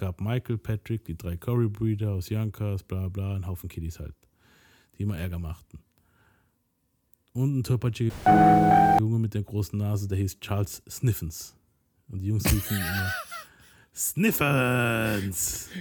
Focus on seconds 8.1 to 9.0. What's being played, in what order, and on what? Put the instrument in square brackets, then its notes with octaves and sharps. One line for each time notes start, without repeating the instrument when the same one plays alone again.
[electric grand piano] G#2 E3 F#5
G5